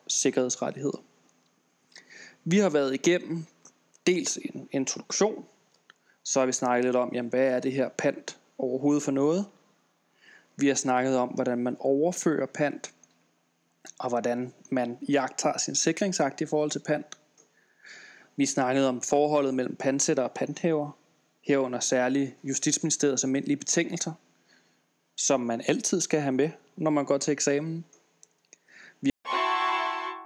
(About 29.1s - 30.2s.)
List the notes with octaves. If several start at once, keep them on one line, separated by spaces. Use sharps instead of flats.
E4 F#4 G5 A5 C6 C#6